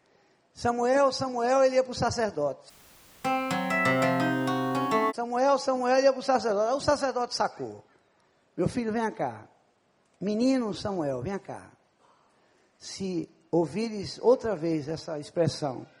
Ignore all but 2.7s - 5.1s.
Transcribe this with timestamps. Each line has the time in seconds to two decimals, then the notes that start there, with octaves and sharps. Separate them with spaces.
3.24 C4
3.51 F#3
3.70 E5
3.85 C3
4.02 F3
4.20 D#4
4.47 F#4
4.75 C#4
4.91 A3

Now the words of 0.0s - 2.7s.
Samuel, Samuel, ele ia para o sacerdote.